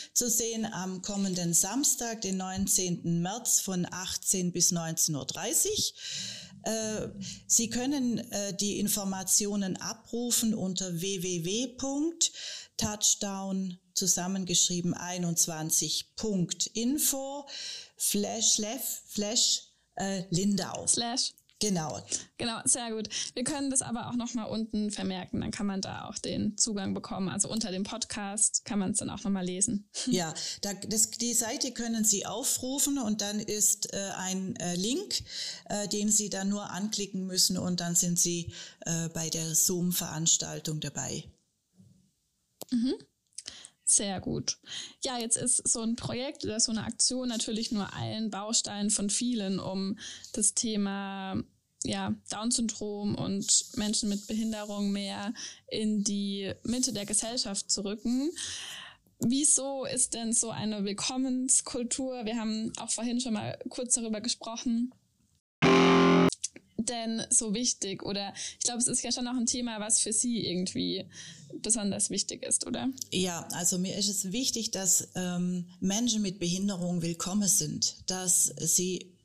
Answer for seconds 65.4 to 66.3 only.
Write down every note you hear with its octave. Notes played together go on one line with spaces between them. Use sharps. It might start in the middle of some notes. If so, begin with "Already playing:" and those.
F3 C4 G4